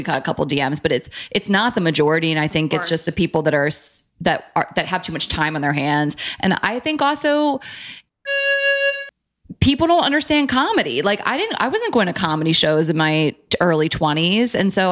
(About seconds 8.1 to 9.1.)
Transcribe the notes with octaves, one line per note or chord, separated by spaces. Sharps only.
C#5